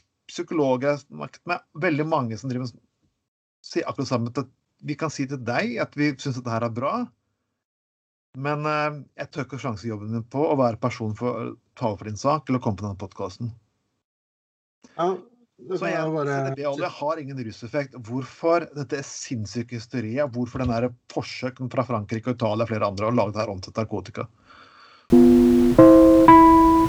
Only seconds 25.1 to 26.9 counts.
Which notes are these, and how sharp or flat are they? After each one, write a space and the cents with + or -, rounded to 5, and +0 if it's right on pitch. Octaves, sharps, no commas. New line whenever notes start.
B3 +0 F4 +0
E4 -20 C5 +0
E4 -15 B5 +0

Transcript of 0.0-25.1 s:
psykologer jeg har snakket med, veldig mange som driver si akkurat sammen at vi kan si til deg at vi syns dette her er bra, men eh, jeg tør ikke sjansejobben min på å være person for å ta opp for din sak eller komme på denne podkasten. Ja, så jeg, bare... CDB-olje har ingen ruseffekt. Hvorfor dette sinnssyke hysteriet? Hvorfor den der forsøken fra Frankrike og Italia og flere andre å lage det her om til narkotika?